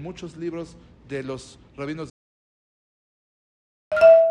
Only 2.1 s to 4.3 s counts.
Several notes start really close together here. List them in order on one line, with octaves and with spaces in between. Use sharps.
D#5 F6 E5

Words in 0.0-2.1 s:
muchos libros de los rabinos